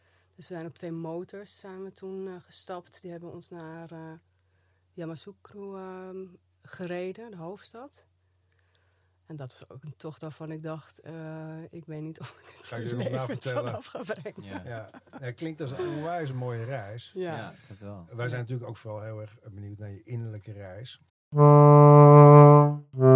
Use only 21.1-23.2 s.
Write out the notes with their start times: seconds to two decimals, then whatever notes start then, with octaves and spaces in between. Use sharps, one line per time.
21.35 D3
22.96 C3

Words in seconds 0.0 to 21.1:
Dus we zijn op twee motors zijn we toen eh, gestapt. Die hebben ons naar eh Yamoussoukro ehm, gereden, de hoofdstad. En dat was ook een tocht waarvan ik dacht, eh, ik weet niet of ik het Ga je nog na levend vertellen? vanaf ga brengen. Ja. Ja, het klinkt als een onwijs mooie reis. Ja, Ja, dat wel. Wij zijn natuurlijk ook vooral heel erg benieuwd naar je innerlijke reis.